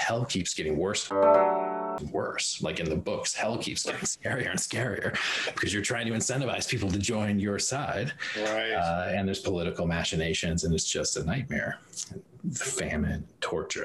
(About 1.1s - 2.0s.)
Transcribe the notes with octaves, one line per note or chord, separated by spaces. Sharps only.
G2
A3
F#3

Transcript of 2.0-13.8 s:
and worse. Like in the books, hell keeps getting scarier and scarier because you're trying to incentivize people to join your side. Right. Uh, and there's political machinations, and it's just a nightmare. Famine, torture.